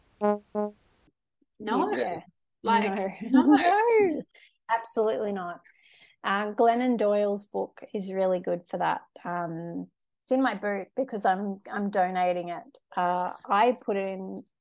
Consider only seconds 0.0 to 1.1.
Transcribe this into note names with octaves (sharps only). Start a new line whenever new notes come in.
G#3
G#3